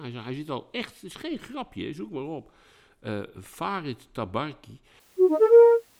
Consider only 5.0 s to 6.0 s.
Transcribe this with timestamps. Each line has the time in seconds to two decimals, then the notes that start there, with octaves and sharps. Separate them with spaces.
5.18 F#4
5.29 D#4
5.39 A4
5.50 A#4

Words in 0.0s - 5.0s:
Hij, hij zit al echt, het is geen grapje, zoek maar op. Eh Farid Tabarki,